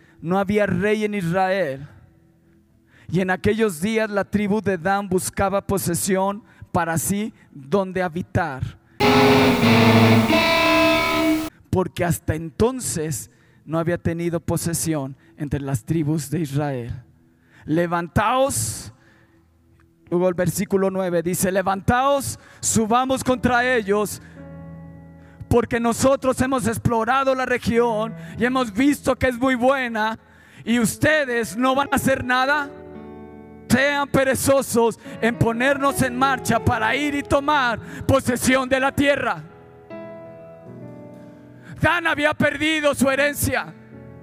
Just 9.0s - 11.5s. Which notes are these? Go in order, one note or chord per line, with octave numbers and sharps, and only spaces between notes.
B3 C4 G#4
A2 A3 A#3
D#4 E5